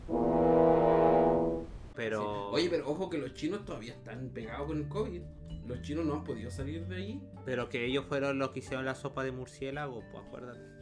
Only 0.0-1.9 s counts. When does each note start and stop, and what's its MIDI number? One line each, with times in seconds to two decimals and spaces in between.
0.11 1.64 40
0.11 1.64 46
0.11 1.64 52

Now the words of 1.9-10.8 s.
pero. Oye, pero ojo que los chinos todavía están pegados con el COVID. Los chinos no han podido salir de ahí. Pero que ellos fueron los que hicieron la sopa de murciélago, pues acuérdate.